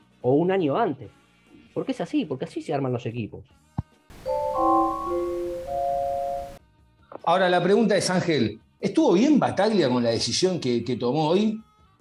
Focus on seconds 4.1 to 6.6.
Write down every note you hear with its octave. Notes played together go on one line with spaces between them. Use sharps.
C5 D5 A5
E4 C#5 F#5 G5 C6 C#6
C#6
F4 C5
C#5 F5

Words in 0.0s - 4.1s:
o un año antes. Porque es así, porque así se arman los equipos.